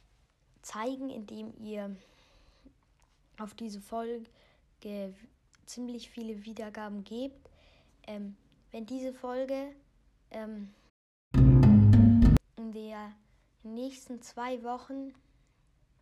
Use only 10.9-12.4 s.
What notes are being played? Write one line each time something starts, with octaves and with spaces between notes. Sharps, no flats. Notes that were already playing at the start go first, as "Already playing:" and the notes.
A#1 C3
G#2
A#3
G#1 D2